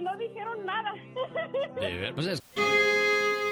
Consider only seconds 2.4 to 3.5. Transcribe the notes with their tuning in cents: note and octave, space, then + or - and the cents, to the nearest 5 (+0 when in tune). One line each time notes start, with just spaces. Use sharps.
G#4 +0 C5 +0